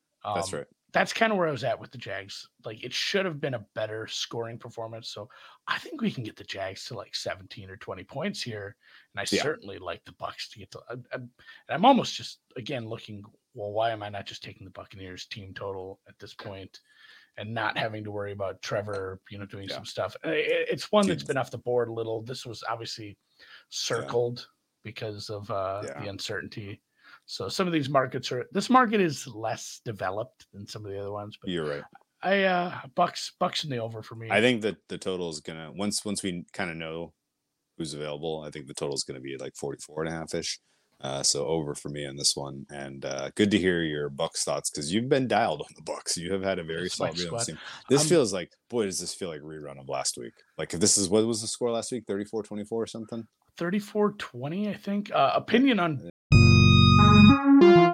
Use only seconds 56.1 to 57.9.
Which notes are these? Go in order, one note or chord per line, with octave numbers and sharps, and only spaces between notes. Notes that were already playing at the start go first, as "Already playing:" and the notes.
F#1 A#2 D#6
G#3
C#4
G3 F4
E3